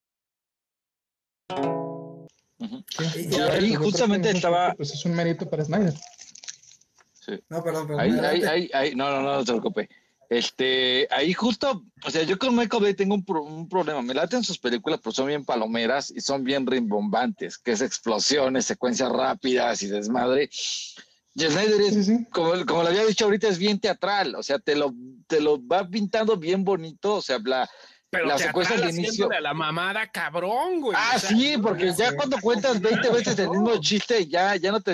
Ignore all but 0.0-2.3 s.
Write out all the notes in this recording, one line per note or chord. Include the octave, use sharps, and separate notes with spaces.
F#3
C#3
E3